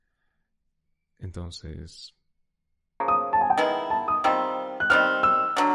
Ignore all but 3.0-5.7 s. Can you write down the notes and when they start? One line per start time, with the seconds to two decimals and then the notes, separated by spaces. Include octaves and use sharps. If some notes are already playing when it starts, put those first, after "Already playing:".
Already playing: C#3 F3 A#3
3.08 D#6
3.33 A5
3.41 G#5
3.50 G5
3.58 D#3 G#3 B3 E4
3.90 A5
4.08 D#6
4.24 D#3 G3 C4 F4 E6
4.80 F#6
4.90 D#3 G3 C4 F6
5.23 E6
5.57 D3 F#3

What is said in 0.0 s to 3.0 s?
Entonces,